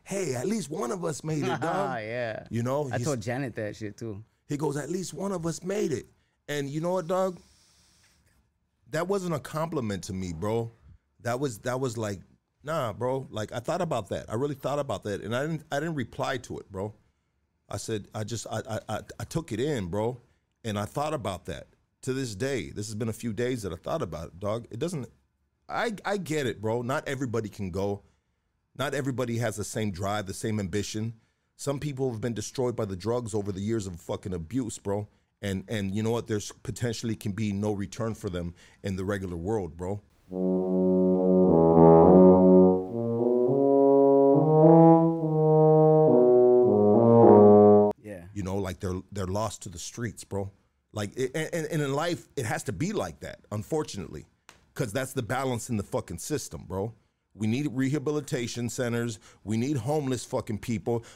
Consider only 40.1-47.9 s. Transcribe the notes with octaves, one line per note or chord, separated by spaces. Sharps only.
F#2
F#2
F#2
E2
E2
F#2
F#2
A#2
B2
C#3
D#3
E3
D#3
B2
G#2
A#2
G#2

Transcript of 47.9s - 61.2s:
Yeah. You know, like they're they're lost to the streets, bro. Like it, and, and in life, it has to be like that, unfortunately, because that's the balance in the fucking system, bro. We need rehabilitation centers. We need homeless fucking people.